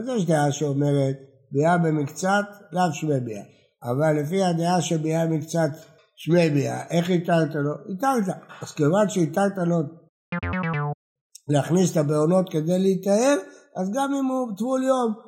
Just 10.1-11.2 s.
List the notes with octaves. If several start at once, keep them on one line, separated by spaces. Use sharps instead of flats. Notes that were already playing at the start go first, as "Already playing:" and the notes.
F3
F2
F#3
E3
D3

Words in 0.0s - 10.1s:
אז יש דעה שאומרת, ביאה במקצת, לאו שמי ביאה, אבל לפי הדעה שביאה מקצת שמי ביאה, איך התרת לו? התרת, אז כיוון שהתרת לו